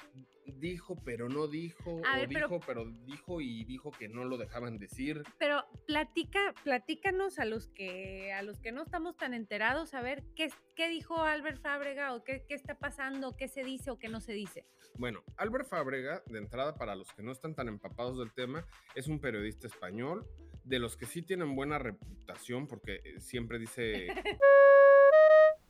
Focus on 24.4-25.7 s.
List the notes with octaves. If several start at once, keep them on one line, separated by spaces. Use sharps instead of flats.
C#5
D#5
D#5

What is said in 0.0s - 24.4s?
dijo, pero no dijo, A o ver, pero- dijo, pero... dijo y dijo que no lo dejaban decir. Pero platica, platícanos a los que a los que no estamos tan enterados, a ver qué, qué dijo Albert Fábrega o qué, qué está pasando, qué se dice o qué no se dice. Bueno, Albert Fábrega, de entrada, para los que no están tan empapados del tema, es un periodista español, de los que sí tienen buena reputación, porque eh, siempre dice,